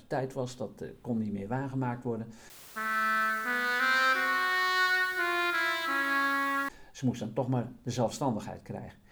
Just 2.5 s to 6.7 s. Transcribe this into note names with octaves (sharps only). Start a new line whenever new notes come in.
A3
B3
C4
F#4
F4
E4
C#4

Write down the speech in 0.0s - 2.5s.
de tijd was. Dat uh, kon niet meer waargemaakt worden.